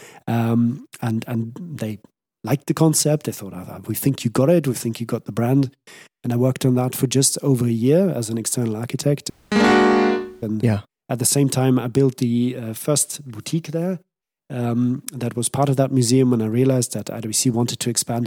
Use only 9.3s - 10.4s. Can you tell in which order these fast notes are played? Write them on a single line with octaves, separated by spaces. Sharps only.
G#3 A#3 D4 F#4